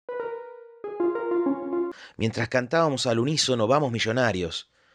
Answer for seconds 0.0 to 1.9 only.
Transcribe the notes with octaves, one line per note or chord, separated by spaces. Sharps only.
B4
A#4
G#4
F4
A#4
F4
C#4
C#4
F4